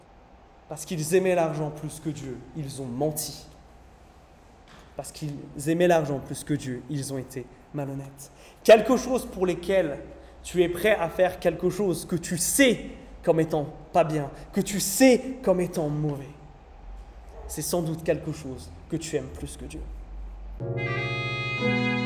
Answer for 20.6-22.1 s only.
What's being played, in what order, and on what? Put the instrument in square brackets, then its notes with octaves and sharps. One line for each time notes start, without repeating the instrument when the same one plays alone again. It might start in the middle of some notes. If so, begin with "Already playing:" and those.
Already playing: [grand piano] C2 A#2 F#3 A#3 C#4
[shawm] G#4
G4
G#4
[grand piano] B2 G#3 B3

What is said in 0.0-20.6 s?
Parce qu'ils aimaient l'argent plus que Dieu, ils ont menti. Parce qu'ils aimaient l'argent plus que Dieu, ils ont été malhonnêtes. Quelque chose pour lesquels tu es prêt à faire quelque chose que tu sais comme étant pas bien, que tu sais comme étant mauvais. C'est sans doute quelque chose que tu aimes plus que Dieu.